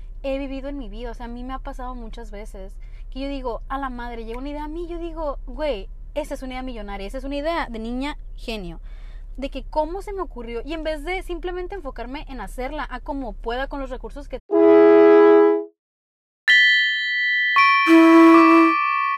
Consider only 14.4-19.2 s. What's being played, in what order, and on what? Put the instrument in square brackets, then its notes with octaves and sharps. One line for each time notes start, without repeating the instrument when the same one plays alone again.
[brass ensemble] E4 G#4
[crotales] A6 B6 G7
C#6 D7
[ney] E4
[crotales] D6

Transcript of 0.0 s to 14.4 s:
he vivido en mi vida. O sea, a mí me ha pasado muchas veces que yo digo, a la madre, llega una idea a mí, yo digo, güey, esa es una idea millonaria, esa es una idea de niña genio. De que cómo se me ocurrió. Y en vez de simplemente enfocarme en hacerla a como pueda, con los recursos que